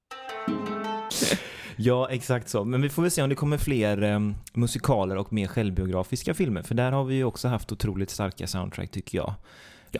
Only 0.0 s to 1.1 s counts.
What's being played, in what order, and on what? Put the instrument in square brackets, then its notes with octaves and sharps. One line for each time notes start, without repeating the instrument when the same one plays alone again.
[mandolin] C4
A3
[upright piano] G#3 [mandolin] C4
[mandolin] A3
A4